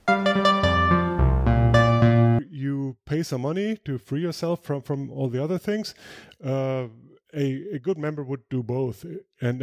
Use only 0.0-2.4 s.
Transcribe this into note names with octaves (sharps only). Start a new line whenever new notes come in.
G3 F5
D5
G3
D5
F2 D5
F3
C2
A#2
A#2 D5
A#2